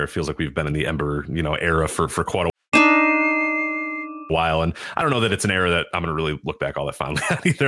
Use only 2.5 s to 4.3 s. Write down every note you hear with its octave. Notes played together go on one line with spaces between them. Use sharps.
D4 D#4 D#5 D6 C7 D#7 E7